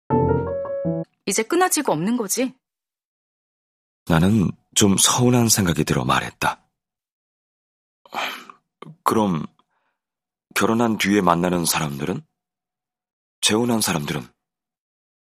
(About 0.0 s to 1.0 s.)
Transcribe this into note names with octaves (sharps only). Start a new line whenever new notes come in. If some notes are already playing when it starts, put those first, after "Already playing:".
F1 E2 C#3 A4
A#4
C#5
C#5
E3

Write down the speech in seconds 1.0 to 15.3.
이제 끊어지고 없는 거지. 나는 좀 서운한 생각이 들어 말했다. 그럼 결혼한 뒤에 만나는 사람들은? 재혼한 사람들은?